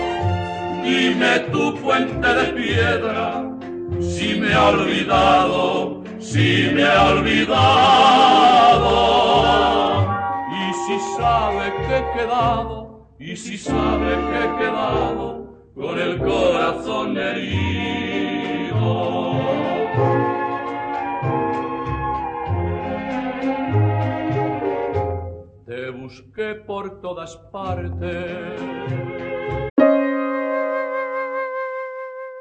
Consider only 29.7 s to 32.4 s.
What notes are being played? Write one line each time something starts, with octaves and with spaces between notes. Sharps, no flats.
C#4 C5 D#5